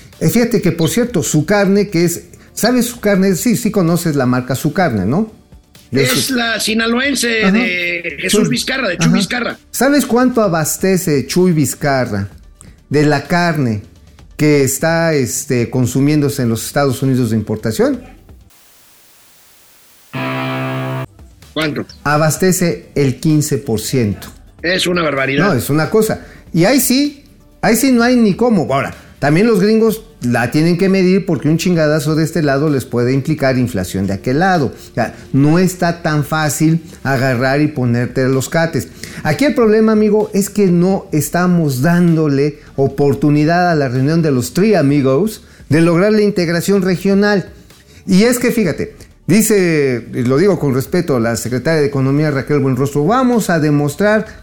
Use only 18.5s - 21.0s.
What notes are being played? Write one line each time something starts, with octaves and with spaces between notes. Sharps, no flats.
C3 E4